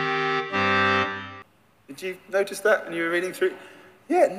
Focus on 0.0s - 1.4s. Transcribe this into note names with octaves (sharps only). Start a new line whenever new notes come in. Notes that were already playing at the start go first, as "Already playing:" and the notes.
Already playing: D#3 C4 G4
G2 G3 C4 G4 C5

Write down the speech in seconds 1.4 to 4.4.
Did you notice that when you were reading through? Yeah,